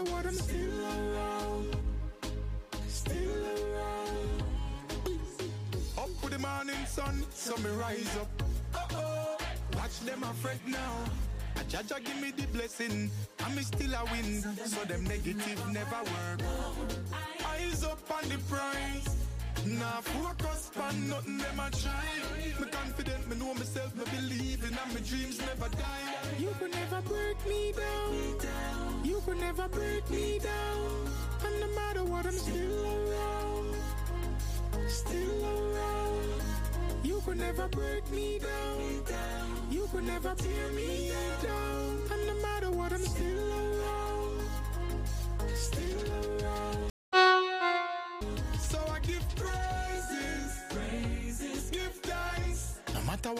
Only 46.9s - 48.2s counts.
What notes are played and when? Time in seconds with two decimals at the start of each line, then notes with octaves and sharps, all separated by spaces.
47.14 F#4
47.61 F4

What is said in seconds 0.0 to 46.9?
what, I'm still around. Still around. Up with the morning sun, so me rise up. Uh-oh. Watch them a fret now. A Jaja give me the blessing, and me still a win. So them negative never work. Eyes up on the prize. Nah, focus on nothing them a try. Me confident, me know myself, me believe in, and my dreams never die. You could never break me down. You could never break me down. And no matter what, I'm still around. Still around. You could never break me down. You could never tear me down.